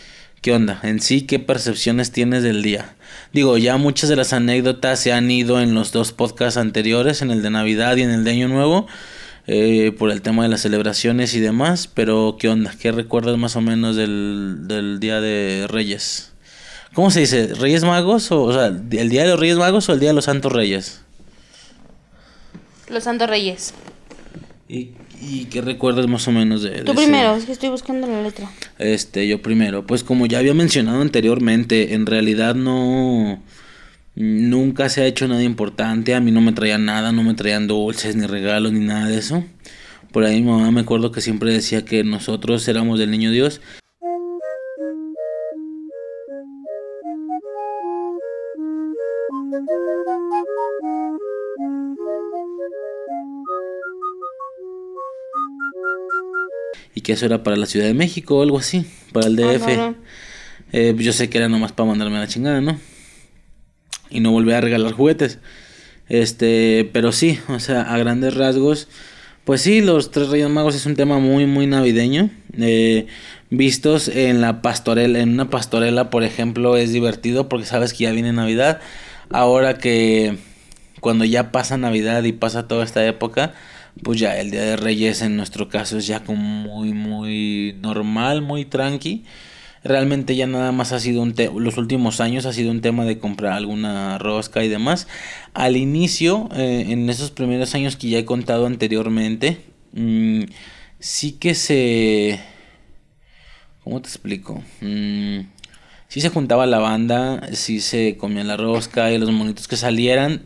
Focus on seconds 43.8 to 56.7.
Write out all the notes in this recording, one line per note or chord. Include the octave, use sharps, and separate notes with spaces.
F4 F5
C5 D#5
D#4 C#5
A#4 C#5 D#5
D#4
A#4 C#5
C#4 C#5
G#4 C#5 D#5
D#4 F5
F#5
G#4 C#5
G#5
F4
A#4 C#5
D#4
A#4 C#5
C#4 C6
C#5
F4 C5 D#5
D#5
F4 F#5
G#5
G#4 C#5
A#5
D#4 F#5
G#4 C5
C#4 F5
F4 G#4
D#5
F4 F5
C#5
G#4 C#5
D#5
C#4 F5
F#4 C#5 D#6
F#4 F6
D#6
C5 D#6
C#6
F#4
C5 C#6
C#4 D#6
F6
F#4 C#5
F6
F#4 F6
F6
A#4 C#5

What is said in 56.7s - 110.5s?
y que eso era para la Ciudad de México o algo así, para el Ah, DF. Eh, yo sé que era nomás para mandarme a la chingada, ¿no? Y no volver a regalar juguetes. Este, pero sí, o sea, a grandes rasgos, pues sí, los tres Reyes Magos es un tema muy, muy navideño. Eh, vistos en la pastorela, en una pastorela, por ejemplo, es divertido porque sabes que ya viene Navidad. Ahora que cuando ya pasa Navidad y pasa toda esta época, pues ya el Día de Reyes en nuestro caso es ya como muy, muy normal, muy tranqui. Realmente ya nada más ha sido un te los últimos años ha sido un tema de comprar alguna rosca y demás. Al inicio, eh, en esos primeros años que ya he contado anteriormente, mm, sí que se... ¿Cómo te explico? Mm, sí se juntaba la banda, sí se comía la rosca y los monitos que salieran,